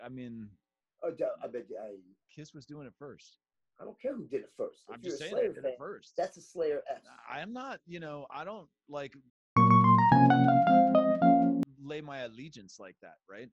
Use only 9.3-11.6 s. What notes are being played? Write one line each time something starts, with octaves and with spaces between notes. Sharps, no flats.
A#2 F#3 A#3 C#6
C#6
C6
A#5
C3 F3 A#3 C#4 G#5
F#5
F5
F3 G#3 C4 F5
D#5
F3 A#3 C#4 F5